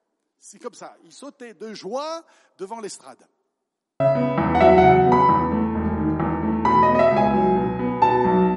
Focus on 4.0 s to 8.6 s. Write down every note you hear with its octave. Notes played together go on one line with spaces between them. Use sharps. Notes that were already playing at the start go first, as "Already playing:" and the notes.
Already playing: C#3 E5
B3
E2
F#5
F#3 E5
F#5
C#3
B3
B5
E2
A3
E1
D#3
E2
A3
B2 B5
D#5
B3
D#5
E5
C#2
G#5
F#3
B2
B3
B2 A5
B1